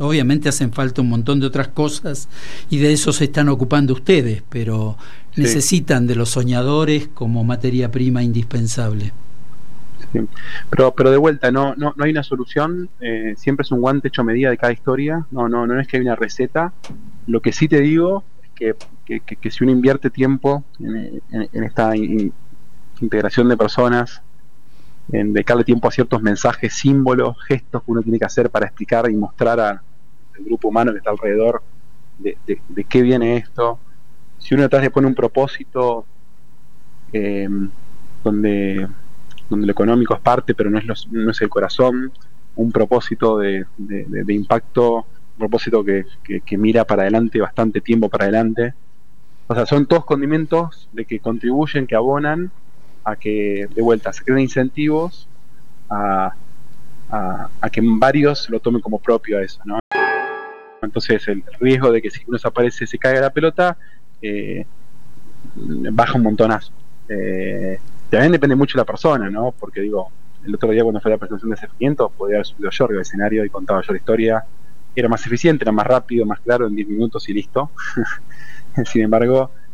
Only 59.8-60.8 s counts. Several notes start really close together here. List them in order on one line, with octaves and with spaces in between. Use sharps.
G#5 G4 A4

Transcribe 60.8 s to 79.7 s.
Entonces el riesgo de que si uno desaparece se caiga la pelota eh, baja un montonazo. Eh, también depende mucho de la persona, ¿no? Porque digo, el otro día cuando fue la presentación de ese podía haber subido yo al escenario y contaba yo la historia. Era más eficiente, era más rápido, más claro, en 10 minutos y listo. Sin embargo,